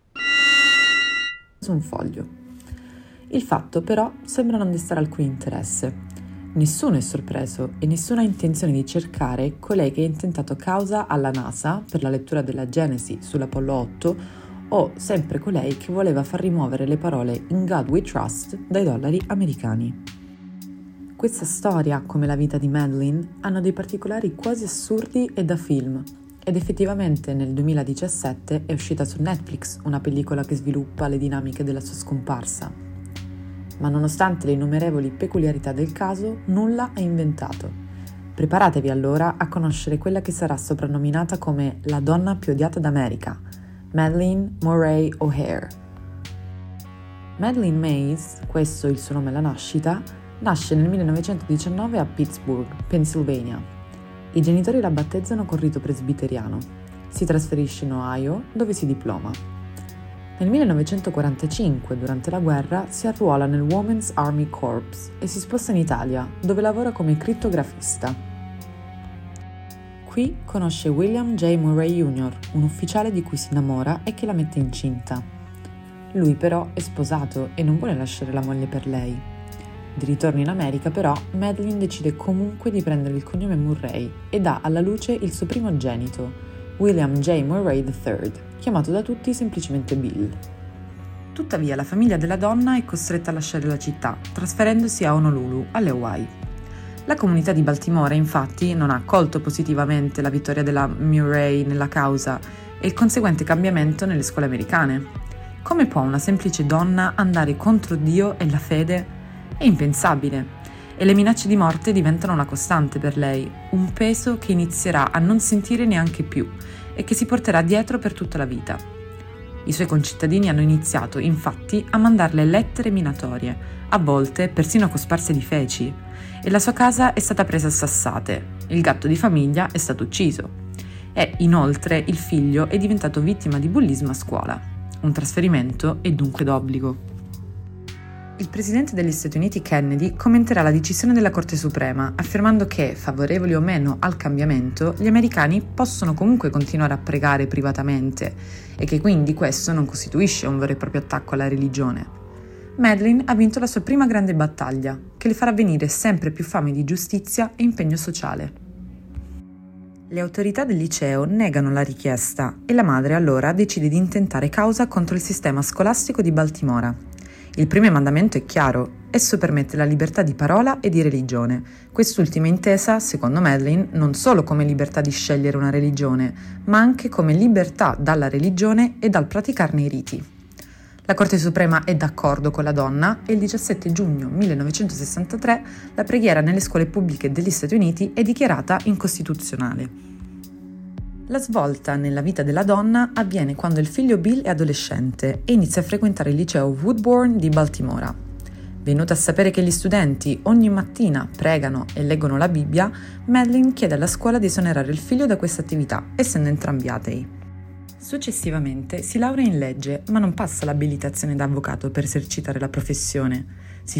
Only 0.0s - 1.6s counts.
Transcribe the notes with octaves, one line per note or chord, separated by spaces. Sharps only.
F6 B6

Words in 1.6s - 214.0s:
su un foglio. Il fatto però sembra non destare alcun interesse. Nessuno è sorpreso e nessuno ha intenzione di cercare colei che ha intentato causa alla NASA per la lettura della Genesi sull'Apollo 8 o sempre colei che voleva far rimuovere le parole In God We Trust dai dollari americani. Questa storia, come la vita di Madeline, hanno dei particolari quasi assurdi e da film. Ed effettivamente nel 2017 è uscita su Netflix una pellicola che sviluppa le dinamiche della sua scomparsa. Ma nonostante le innumerevoli peculiarità del caso, nulla è inventato. Preparatevi allora a conoscere quella che sarà soprannominata come la donna più odiata d'America, Madeleine Murray O'Hare. Madeleine Mays, questo è il suo nome alla nascita, Nasce nel 1919 a Pittsburgh, Pennsylvania. I genitori la battezzano con rito presbiteriano. Si trasferisce in Ohio, dove si diploma. Nel 1945, durante la guerra, si arruola nel Women's Army Corps e si sposta in Italia, dove lavora come crittografista. Qui conosce William J. Murray Jr., un ufficiale di cui si innamora e che la mette incinta. Lui però è sposato e non vuole lasciare la moglie per lei. Di ritorno in America però, Madeline decide comunque di prendere il cognome Murray e dà alla luce il suo primogenito, William J. Murray III, chiamato da tutti semplicemente Bill. Tuttavia la famiglia della donna è costretta a lasciare la città, trasferendosi a Honolulu, alle Hawaii. La comunità di Baltimora infatti non ha accolto positivamente la vittoria della Murray nella causa e il conseguente cambiamento nelle scuole americane. Come può una semplice donna andare contro Dio e la fede è impensabile e le minacce di morte diventano una costante per lei, un peso che inizierà a non sentire neanche più e che si porterà dietro per tutta la vita. I suoi concittadini hanno iniziato, infatti, a mandarle lettere minatorie, a volte persino cosparse di feci, e la sua casa è stata presa a sassate, il gatto di famiglia è stato ucciso e, inoltre, il figlio è diventato vittima di bullismo a scuola. Un trasferimento è dunque d'obbligo. Il presidente degli Stati Uniti Kennedy commenterà la decisione della Corte Suprema, affermando che, favorevoli o meno al cambiamento, gli americani possono comunque continuare a pregare privatamente e che quindi questo non costituisce un vero e proprio attacco alla religione. Madeline ha vinto la sua prima grande battaglia, che le farà venire sempre più fame di giustizia e impegno sociale. Le autorità del liceo negano la richiesta e la madre allora decide di intentare causa contro il sistema scolastico di Baltimora, il primo mandamento è chiaro, esso permette la libertà di parola e di religione. Quest'ultima intesa, secondo Madeline, non solo come libertà di scegliere una religione, ma anche come libertà dalla religione e dal praticarne i riti. La Corte Suprema è d'accordo con la donna e il 17 giugno 1963 la preghiera nelle scuole pubbliche degli Stati Uniti è dichiarata incostituzionale. La svolta nella vita della donna avviene quando il figlio Bill è adolescente e inizia a frequentare il liceo Woodbourne di Baltimora. Venuta a sapere che gli studenti ogni mattina pregano e leggono la Bibbia, Madeline chiede alla scuola di esonerare il figlio da questa attività, essendo entrambi atei. Successivamente si laurea in legge, ma non passa l'abilitazione da avvocato per esercitare la professione. Si